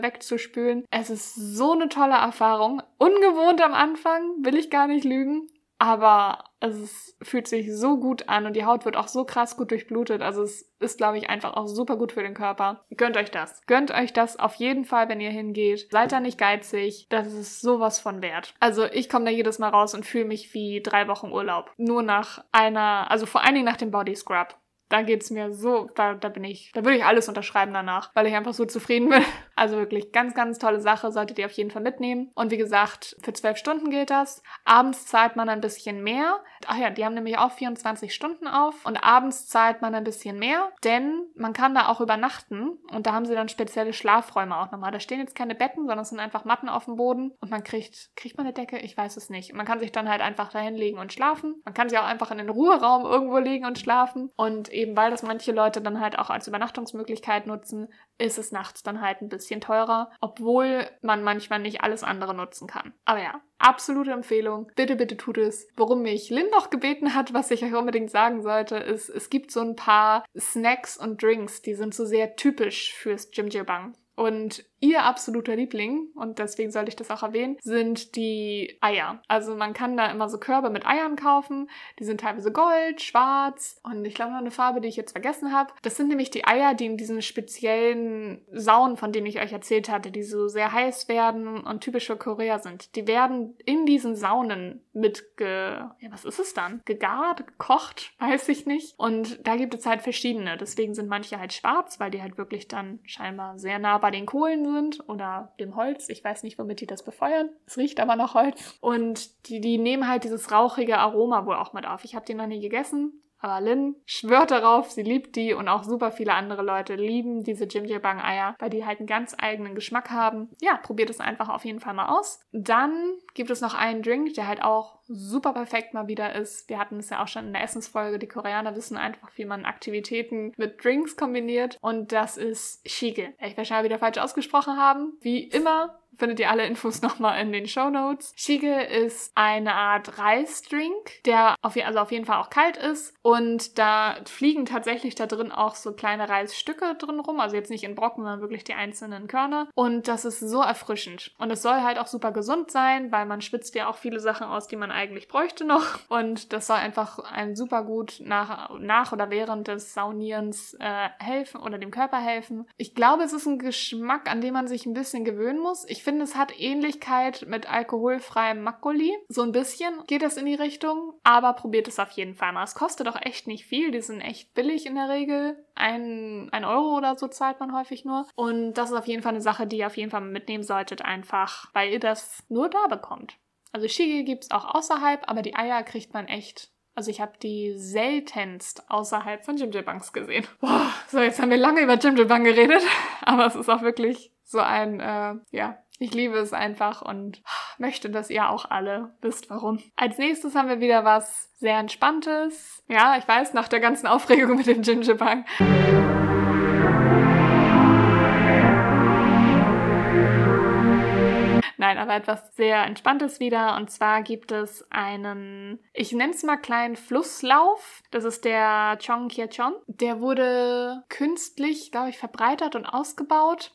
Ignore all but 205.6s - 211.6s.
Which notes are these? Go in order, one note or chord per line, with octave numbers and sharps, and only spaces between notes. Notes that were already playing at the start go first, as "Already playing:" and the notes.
Already playing: G2 D3 F#3 G4
G2 D#3 G3
C3 E3 A3 C4 F#4
F4
D#4
A2 F3 G#3 C4 E4
E4
A#2 G3 A#3 F4
C#4
C#4
A#2 F3 G#3
A#2 G3 A#3